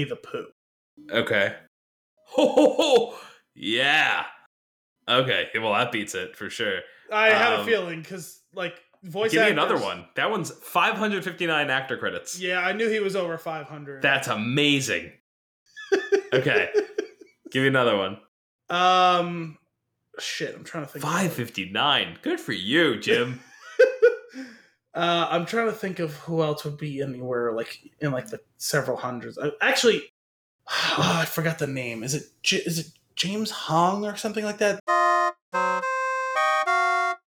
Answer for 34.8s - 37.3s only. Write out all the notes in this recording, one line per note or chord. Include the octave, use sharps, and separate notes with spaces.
F4 D#5
F#3 C5
C5
D#5 G5 C#6
F#4 F5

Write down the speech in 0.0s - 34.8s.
the Pooh. Okay. Ho, ho, ho. Yeah. Okay. Well, that beats it for sure. I had a Um, feeling because like voice. Give me actors- another one. That one's 559 actor credits. Yeah, I knew he was over five hundred. That's amazing. Okay. Give me another one. um, shit. I'm trying to think. 559. Good for you, Jim. Uh, I'm trying to think of who else would be anywhere like in like the several hundreds. Uh, actually, oh, I forgot the name. Is it J- is it James Hong or something like that?